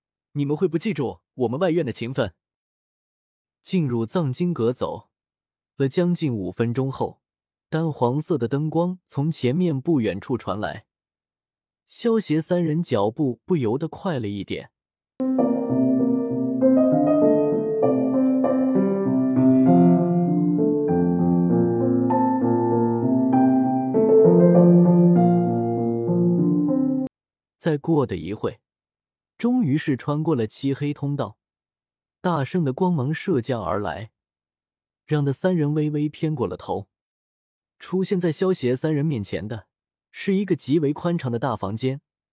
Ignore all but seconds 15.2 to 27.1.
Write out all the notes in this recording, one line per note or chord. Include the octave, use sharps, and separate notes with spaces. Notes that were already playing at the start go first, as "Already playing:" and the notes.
Already playing: C4
A#3 D5
C3
A#3
C3
C4 C5
D#5
D3 F5
D#5
A3
A3
C3 D5
C4
C4 D5
G3
C3
C3
F3 F5
F3
D3
A3
F2 G5
F2
A#2
C4
C4 A5
A#2
A#3
C3
C3 G5
C3
A3
A4
F3 A#4
C5
F3 D5
F3
A#2 F5
A#2
A#2
F3
D3
C4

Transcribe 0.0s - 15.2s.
你们会不记住我们外院的情分。”进入藏经阁走。了将近五分钟后，淡黄色的灯光从前面不远处传来，萧协三人脚步不由得快了一点。